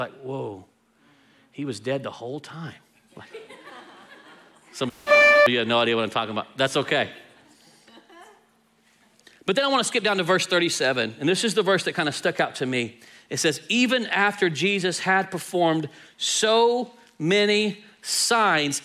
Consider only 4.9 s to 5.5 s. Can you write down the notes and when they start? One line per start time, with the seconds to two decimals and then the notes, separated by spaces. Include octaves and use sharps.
5.09 D5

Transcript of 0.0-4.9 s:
like, whoa, he was dead the whole time. some